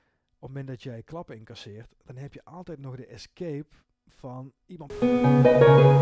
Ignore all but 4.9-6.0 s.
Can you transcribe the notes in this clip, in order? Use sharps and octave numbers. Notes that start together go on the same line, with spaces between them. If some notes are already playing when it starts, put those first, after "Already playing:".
Already playing: G#4
B3
C#3
C#3 B4 D#5
B4
A#4 C#5
C#3
G#4 B4